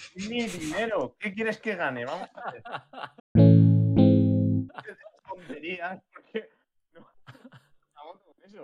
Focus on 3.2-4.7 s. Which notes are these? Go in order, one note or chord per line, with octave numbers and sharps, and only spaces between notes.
A2 E3 A3 C#4
G#2 E3 G#3 C4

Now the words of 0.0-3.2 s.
mi dinero, ¿qué quieres que gane? Vamos a ver.